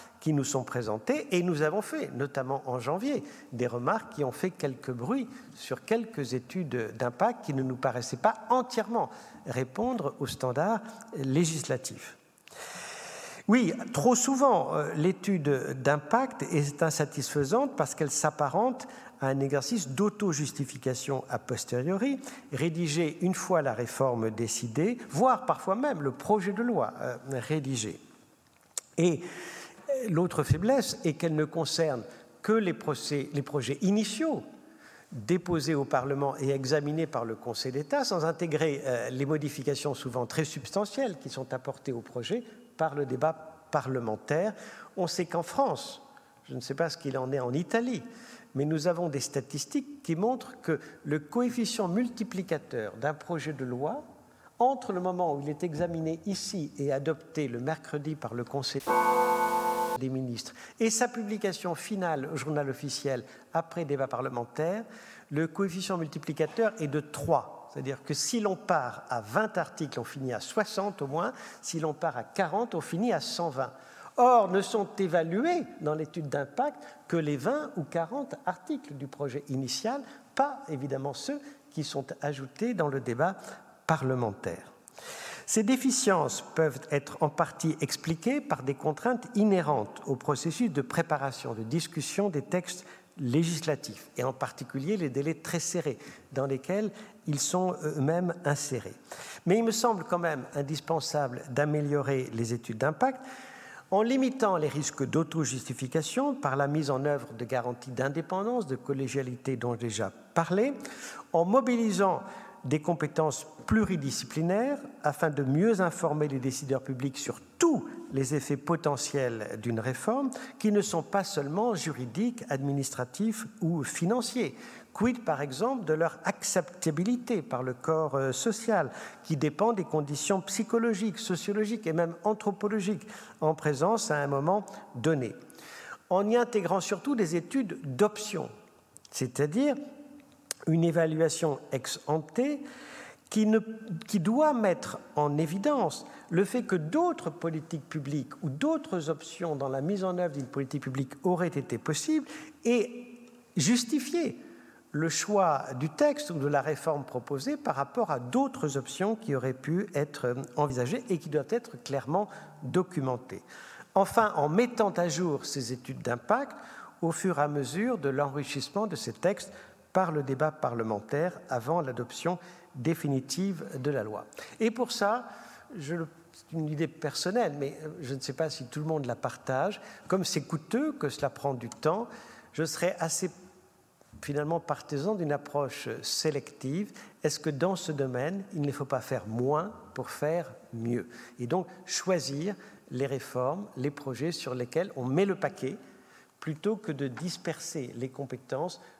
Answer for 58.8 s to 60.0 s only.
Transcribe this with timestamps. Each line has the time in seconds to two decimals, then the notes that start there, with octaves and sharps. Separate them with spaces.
58.87 F3 A3 B3 F#5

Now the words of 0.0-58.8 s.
qui nous sont présentés et nous avons fait, notamment en janvier, des remarques qui ont fait quelques bruits sur quelques études d'impact qui ne nous paraissaient pas entièrement répondre aux standards législatifs. Oui, trop souvent, euh, l'étude d'impact est insatisfaisante parce qu'elle s'apparente à un exercice d'auto-justification a posteriori, rédigé une fois la réforme décidée, voire parfois même le projet de loi euh, rédigé. Et L'autre faiblesse est qu'elle ne concerne que les, projets initiaux déposés au Parlement et examinés par le Conseil d'État, sans intégrer euh, les modifications souvent très substantielles qui sont apportées au projet par le débat parlementaire. On sait qu'en France, je ne sais pas ce qu'il en est en Italie, mais nous avons des statistiques qui montrent que le coefficient multiplicateur d'un projet de loi entre le moment où il est examiné ici et adopté le mercredi par le Conseil